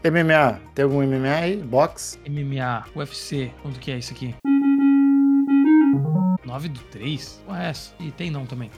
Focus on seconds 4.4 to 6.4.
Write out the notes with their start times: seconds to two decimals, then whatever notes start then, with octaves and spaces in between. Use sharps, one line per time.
4.45 C#4
4.62 C#4
4.78 C#4
5.47 C#4
5.64 D#4
5.81 C#4
5.93 C#3
6.05 D#3
6.15 F#3